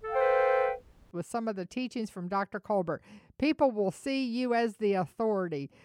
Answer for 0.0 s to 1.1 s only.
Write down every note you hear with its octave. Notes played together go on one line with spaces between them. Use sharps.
A4 B4 C5 F5 G5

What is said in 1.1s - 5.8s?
with some of the teachings from Dr. Colbert. People will see you as the authority.